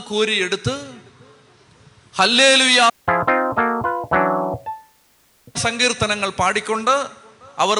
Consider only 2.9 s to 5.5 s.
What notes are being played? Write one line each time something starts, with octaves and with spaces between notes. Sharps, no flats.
F3 E4 F4 G#4
C4 D#4 F4
A#3 F#4 A4 D#5
F4 B4
E3 F#3 C#4 D4
A5